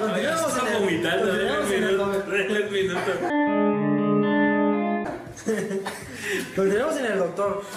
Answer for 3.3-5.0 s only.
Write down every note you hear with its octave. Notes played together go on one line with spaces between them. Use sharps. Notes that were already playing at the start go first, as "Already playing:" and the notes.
Already playing: D4
G#3
D3
G#3
D4
G#3
F4